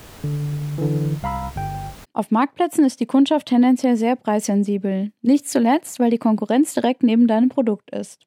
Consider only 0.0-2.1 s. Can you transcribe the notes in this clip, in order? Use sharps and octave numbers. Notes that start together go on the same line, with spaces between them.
D3
D3 E3
C2 F5 A#5 B5 E6
G1 G5